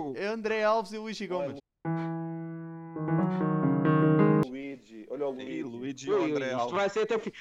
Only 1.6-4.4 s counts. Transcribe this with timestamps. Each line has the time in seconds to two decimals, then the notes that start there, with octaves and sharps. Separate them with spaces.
1.85 E3
2.96 D#3
3.08 E3
3.18 F#3
3.41 D#3
3.63 C#3
3.85 D#3
4.02 D#3
4.19 G#3